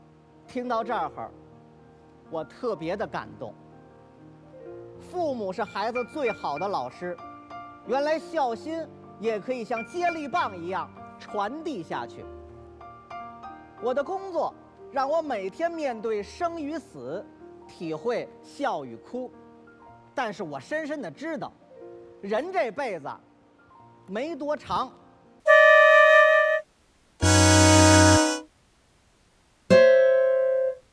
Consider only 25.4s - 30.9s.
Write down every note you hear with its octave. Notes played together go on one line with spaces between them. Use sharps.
D5 D#5
F#2 C#4 D#4 B4 F#5 G#6
C5 C#5 E5